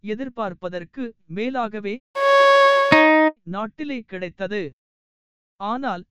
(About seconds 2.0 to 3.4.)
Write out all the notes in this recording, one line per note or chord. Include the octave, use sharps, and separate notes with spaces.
C#5
D#4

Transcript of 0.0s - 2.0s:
எதிர்பார்ப்பதற்கு மேலாகவே